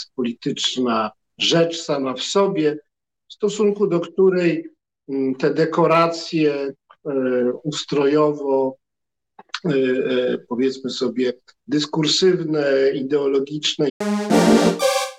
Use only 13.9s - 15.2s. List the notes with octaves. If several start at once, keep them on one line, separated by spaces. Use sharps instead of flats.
G#3
F3 A3 A#3 D4 G4 A#4
C5 C#5 G5 D6